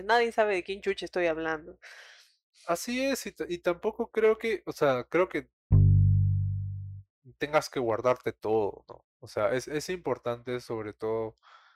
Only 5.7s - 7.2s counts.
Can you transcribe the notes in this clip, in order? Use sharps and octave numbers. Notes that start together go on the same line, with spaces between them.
G1